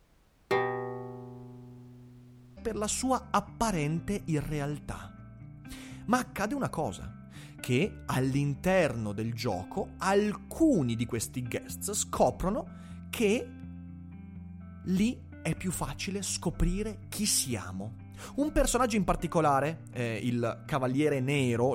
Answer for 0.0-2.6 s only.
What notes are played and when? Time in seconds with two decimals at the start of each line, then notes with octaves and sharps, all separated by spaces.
0.51 B2 G4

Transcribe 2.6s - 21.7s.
per la sua apparente irrealtà. Ma accade una cosa, che all'interno del gioco alcuni di questi guests scoprono che lì è più facile scoprire chi siamo. Un personaggio in particolare, eh, il Cavaliere Nero,